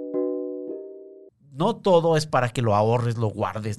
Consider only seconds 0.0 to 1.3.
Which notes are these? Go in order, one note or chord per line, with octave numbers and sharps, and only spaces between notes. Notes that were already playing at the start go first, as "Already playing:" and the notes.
Already playing: D4 F#4 B4 D#5
D4 F#4 B4 D#5
E4 G4 A#4 D#5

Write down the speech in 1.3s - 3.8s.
no todo es para que lo ahorres, lo guardes.